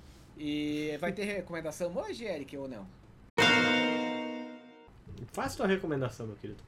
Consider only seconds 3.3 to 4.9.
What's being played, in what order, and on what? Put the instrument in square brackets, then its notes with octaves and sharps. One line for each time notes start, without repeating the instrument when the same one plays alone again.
[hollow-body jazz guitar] B3 D#4 A#4 [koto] F#4 C5 F5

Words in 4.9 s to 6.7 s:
Faz tua recomendação, meu querido.